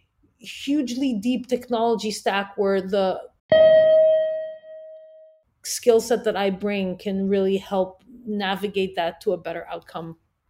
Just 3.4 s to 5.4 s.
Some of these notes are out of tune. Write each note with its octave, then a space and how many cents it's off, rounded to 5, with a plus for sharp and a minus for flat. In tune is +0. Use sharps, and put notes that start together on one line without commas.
D#5 +30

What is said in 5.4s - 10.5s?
skill set that I bring can really help navigate that to a better outcome.